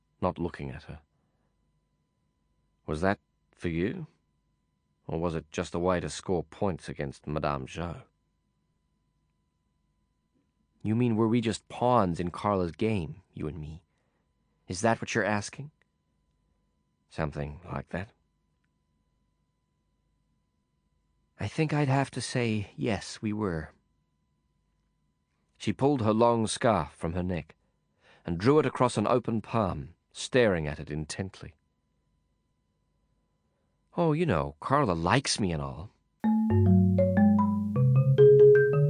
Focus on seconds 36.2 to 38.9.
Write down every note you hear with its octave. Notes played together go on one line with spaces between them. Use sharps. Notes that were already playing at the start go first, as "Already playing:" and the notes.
A3
G2
F#3
C#5
G#3
B5
C3
C#3
G#4
G#4
G6
D3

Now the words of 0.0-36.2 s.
not looking at her. Was that for you? Or was it just a way to score points against Madame Zhou? You mean were we just pawns in Carla's game, you and me? Is that what you're asking? Something like that. I think I'd have to say yes, we were. She pulled her long scarf from her neck and drew it across an open palm, staring at it intently. Oh, you know, Carla likes me and all.